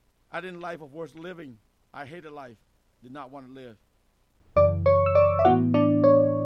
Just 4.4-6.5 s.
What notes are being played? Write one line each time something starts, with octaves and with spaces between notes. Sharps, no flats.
F#2 C#3 E3 D5 D6
C#5 C#6
E6
D5 D6
E5
A2 E3 B3 E4 F#4 F#5
D4 D5
C#5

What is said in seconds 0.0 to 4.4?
I didn't life of worth living. I hated life, did not want to live.